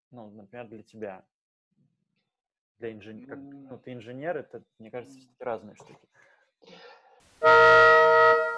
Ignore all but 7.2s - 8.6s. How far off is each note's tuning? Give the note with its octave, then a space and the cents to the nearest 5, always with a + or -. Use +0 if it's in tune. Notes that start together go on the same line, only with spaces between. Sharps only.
A#4 +0 D#5 +45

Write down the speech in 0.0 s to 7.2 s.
ну, например, для тебя. Для инженера. Ну, ты инженер, это, мне кажется, все-таки разные штуки.